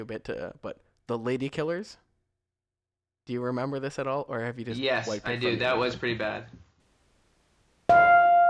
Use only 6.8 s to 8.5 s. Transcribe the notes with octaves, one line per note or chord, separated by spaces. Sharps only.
F5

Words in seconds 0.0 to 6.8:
a bit to, but the Lady Killers. Do you remember this at all, or have you just? yes, wiped it Yes, I do. That was pretty bad.